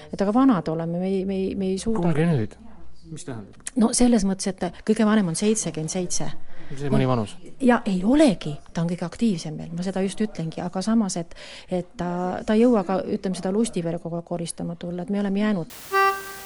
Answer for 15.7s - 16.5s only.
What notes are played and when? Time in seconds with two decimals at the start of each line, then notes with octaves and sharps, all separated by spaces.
15.93 G4